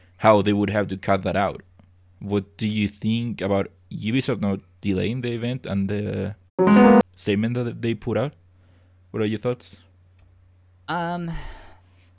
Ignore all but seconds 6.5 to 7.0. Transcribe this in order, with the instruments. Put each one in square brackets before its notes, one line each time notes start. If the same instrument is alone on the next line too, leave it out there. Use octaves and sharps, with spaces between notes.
[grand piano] F#3
G#3
B3
A#3